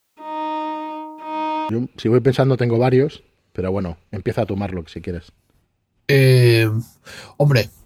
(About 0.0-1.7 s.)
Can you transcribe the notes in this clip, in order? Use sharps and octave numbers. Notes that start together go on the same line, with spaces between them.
D#4
D#4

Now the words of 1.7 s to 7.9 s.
Si voy pensando, tengo varios, pero bueno, empieza a tomarlo si quieres. Eh, hombre,